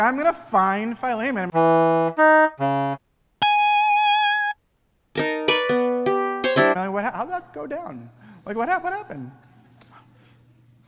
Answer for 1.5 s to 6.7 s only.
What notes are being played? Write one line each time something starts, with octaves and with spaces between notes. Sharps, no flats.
E3
D#4
C#3
G#5
D#4 A#4 A5
B4 D5 B5 C#6
B3
G4
C5 C#5
G3 D4 E4 C5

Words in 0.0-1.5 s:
I'm going to find Philemon.